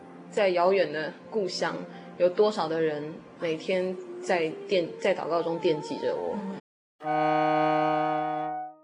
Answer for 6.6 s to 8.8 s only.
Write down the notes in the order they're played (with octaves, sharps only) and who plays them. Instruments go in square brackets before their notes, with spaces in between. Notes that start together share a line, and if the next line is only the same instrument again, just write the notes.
[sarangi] D#3 [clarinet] F#5